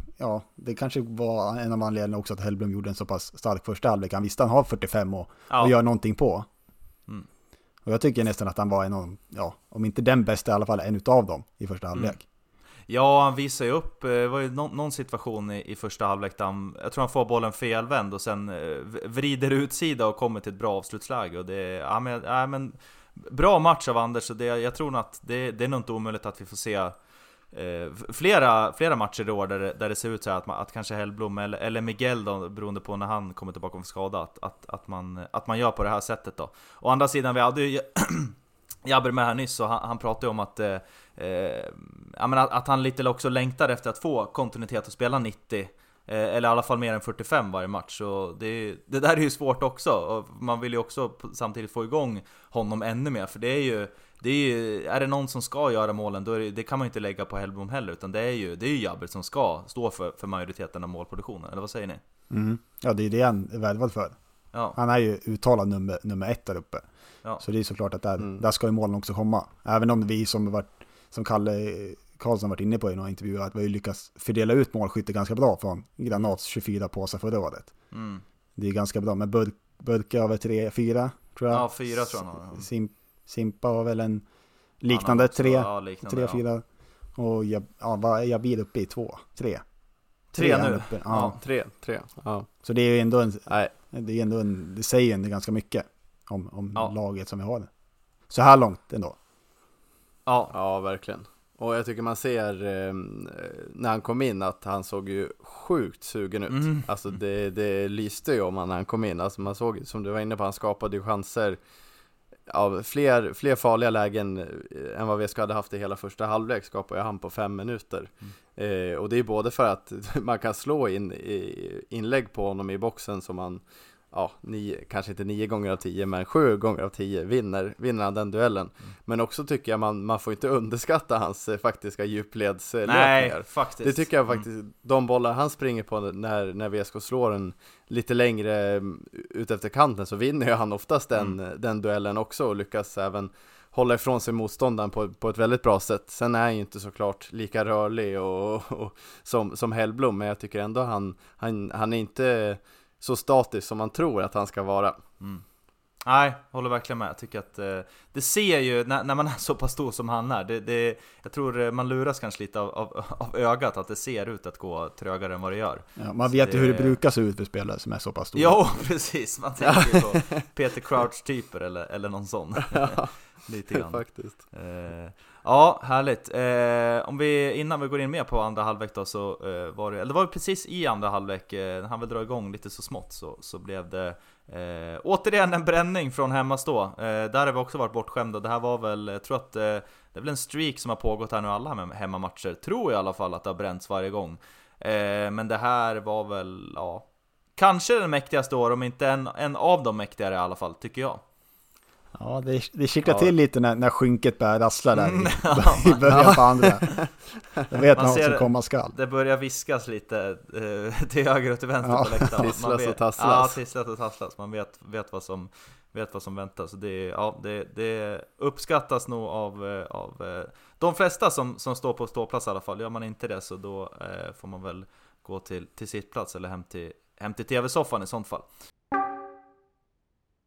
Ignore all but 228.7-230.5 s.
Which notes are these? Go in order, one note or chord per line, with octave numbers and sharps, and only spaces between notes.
C#4 G4